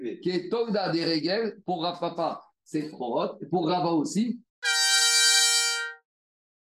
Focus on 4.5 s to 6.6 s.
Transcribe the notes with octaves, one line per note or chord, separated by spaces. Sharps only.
A#4 G5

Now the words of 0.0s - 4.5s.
qui est Toda des Regel. Pour Rav Papa, c'est Tzrorot. Pour Rava aussi.